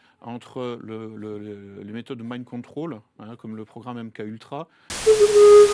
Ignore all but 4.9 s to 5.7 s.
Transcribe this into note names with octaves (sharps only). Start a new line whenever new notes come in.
A4
G#4
G#4